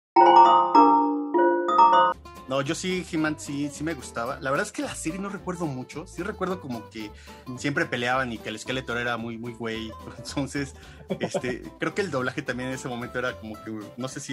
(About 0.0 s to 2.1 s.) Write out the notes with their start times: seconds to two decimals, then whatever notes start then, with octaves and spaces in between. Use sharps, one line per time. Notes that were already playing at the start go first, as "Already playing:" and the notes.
0.16 F4 G5 A#5
0.21 C5
0.26 G#5 C6
0.36 A#5 D6
0.45 C6 D#6
0.75 D4 G4 A#4 A#5 D6
1.34 F4 C5
1.68 D#6
1.78 A#5 D6
1.92 C5 C6 D#6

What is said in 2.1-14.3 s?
No, yo sí, He-Man sí, sí me gustaba. La verdad es que la serie no recuerdo mucho. Sí recuerdo como que siempre peleaban y que el Skeletor era muy, muy güey. Entonces, este, creo que el doblaje también en ese momento era como que, no sé si